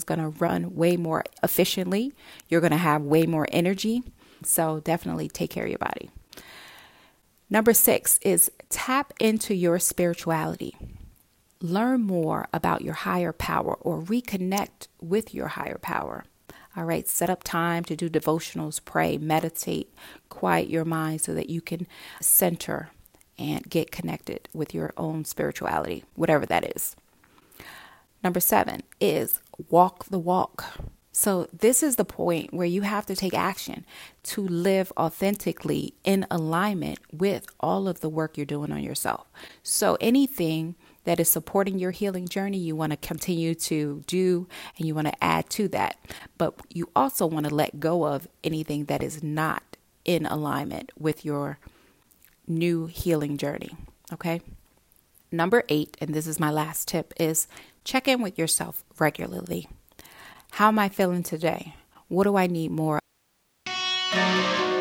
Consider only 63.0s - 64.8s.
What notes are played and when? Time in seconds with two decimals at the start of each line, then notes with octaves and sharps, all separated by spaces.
63.67 F#4
64.12 F#3 A3 A#3 D#4 D5
64.37 C5
64.58 F#4